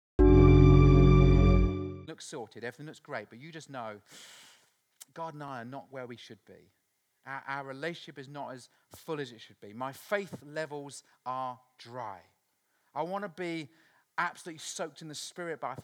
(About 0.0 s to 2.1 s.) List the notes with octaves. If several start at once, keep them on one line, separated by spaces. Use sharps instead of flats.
G#1 F#2 C#3 D4 F#4 D6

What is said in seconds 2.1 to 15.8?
looks sorted, everything looks great, but you just know God and I are not where we should be. Our, our relationship is not as full as it should be. My faith levels are dry. I want to be absolutely soaked in the Spirit, but I